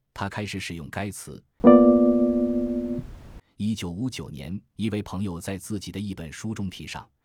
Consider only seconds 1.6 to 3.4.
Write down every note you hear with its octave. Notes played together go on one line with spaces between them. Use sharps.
A#3 B3 F4 D5